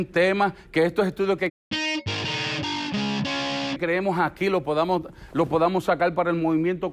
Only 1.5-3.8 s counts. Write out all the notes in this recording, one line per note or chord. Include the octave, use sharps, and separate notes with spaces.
D#4
G#2 A#4
D3 D#4
D4 A#5
C#3 G#3
C#4 F4